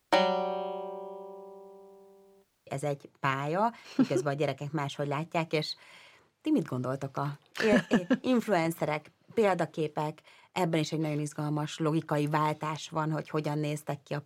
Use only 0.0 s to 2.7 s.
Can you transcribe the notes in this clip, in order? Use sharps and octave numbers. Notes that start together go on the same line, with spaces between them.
F#3 G3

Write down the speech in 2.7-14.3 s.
ez egy pálya, miközben a gyerekek máshogy látják, és ti mit gondoltok a influencerek, példaképek, ebben is egy nagyon izgalmas logikai váltás van, hogy hogyan néztek ki a